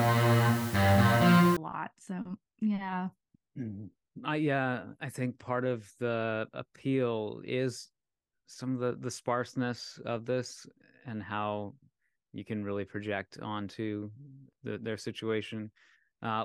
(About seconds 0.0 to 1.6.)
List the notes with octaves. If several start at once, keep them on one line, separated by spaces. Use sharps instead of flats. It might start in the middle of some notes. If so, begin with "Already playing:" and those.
Already playing: A#2
G2
A#2
F3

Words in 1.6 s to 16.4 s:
lot so yeah mm-hmm. i yeah i think part of the appeal is some of the the sparseness of this and how you can really project onto the, their situation uh,